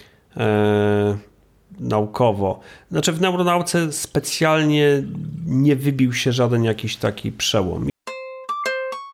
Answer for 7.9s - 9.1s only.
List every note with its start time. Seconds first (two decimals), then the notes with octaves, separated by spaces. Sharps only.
8.07 C5
8.49 D6
8.66 C5
8.92 C#6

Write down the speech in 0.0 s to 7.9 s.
e, naukowo. Znaczy, w neuronauce specjalnie nie wybił się żaden jakiś taki przełom.